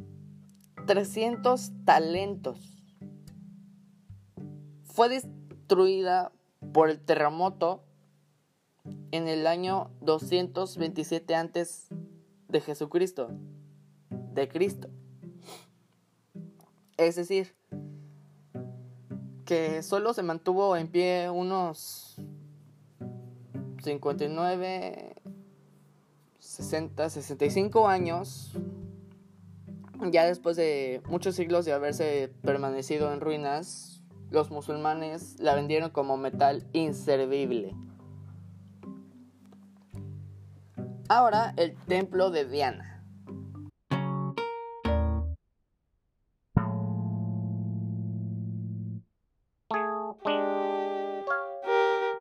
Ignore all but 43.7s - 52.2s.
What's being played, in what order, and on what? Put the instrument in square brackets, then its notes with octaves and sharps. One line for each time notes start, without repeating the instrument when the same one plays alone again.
[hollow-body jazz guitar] C#3 F#3 C#4
A#4
[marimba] D#2 D5 [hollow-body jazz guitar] A2 A#4
[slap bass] A2 F3 G#3
[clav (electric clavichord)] A3 G#4
[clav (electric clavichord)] G#3 D4 [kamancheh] G4
[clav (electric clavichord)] C#5 F5
[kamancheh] G4 A#4